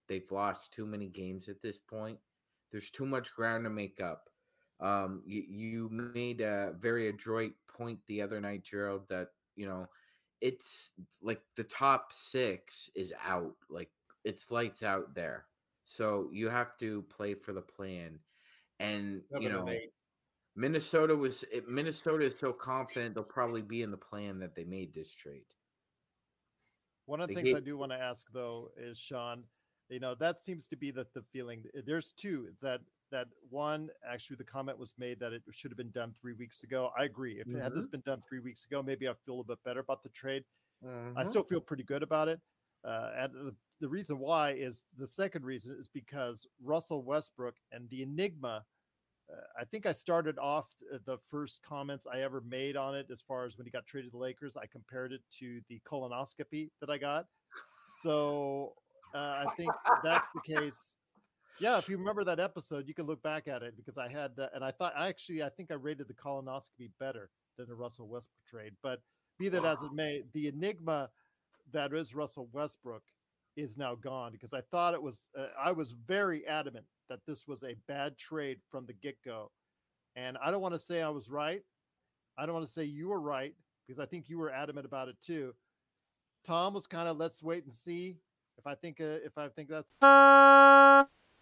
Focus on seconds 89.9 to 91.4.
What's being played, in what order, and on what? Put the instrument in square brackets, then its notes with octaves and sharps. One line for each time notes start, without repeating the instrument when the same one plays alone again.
[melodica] C#4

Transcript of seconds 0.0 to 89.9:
They've lost too many games at this point. There's too much ground to make up. Um, you, you made a very adroit point the other night, Gerald, that you know it's like the top six is out, like it's lights out there. So you have to play for the play-in, and you Seven and know. Minnesota was eh, Minnesota is so confident they'll probably be in the play-in that they made this trade. One of the They things I do want to ask though is Sean, you know, that seems to be the, the feeling. Eh, there's two. It's that that one actually the comment was made that it should have been done three weeks ago. I agree. If it had this mm-hmm. been done three weeks ago, maybe I feel a bit better about the trade. I Mhm. still feel pretty good about it. Uh, and the, the reason why is the second reason is because Russell Westbrook and the Enigma. Uh, I think I started off the first comments I ever made on it as far as when he got traded to the Lakers. I compared it to the colonoscopy that I got. So uh, I think that's the case. Yeah, if you remember that episode, you can look back at it because I had, uh, and I thought I actually, I think I rated the colonoscopy better than the Russell Westbrook trade. But be that as it may, the enigma that is Russell Westbrook is now gone because I thought it was, uh, I was very adamant that this was a bad trade from the get go. And I don't want to say I was right. I don't want to say you were right because I think you were adamant about it too. Tom was kind of let's wait and see if I think uh, if I think that's